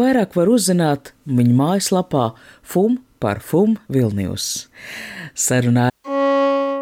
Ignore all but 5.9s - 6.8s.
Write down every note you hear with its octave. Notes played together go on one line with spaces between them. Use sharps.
C#4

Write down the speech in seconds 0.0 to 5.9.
vairāk var uzzināt viņa mājaslapā FUM parfum Vilnius. Sarunā